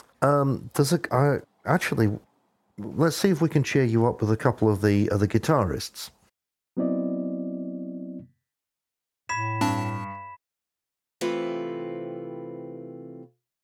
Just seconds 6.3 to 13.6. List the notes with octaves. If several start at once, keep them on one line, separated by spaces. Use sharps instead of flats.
F#3 B3 C4 E4 D5 D#5
A2 B5 G#6 B6 E7
G2 C4 D4 A5
C3 E3 A3 C4 F4 B4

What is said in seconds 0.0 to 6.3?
Um, there's a I, actually. Let's see if we can cheer you up with a couple of the other guitarists.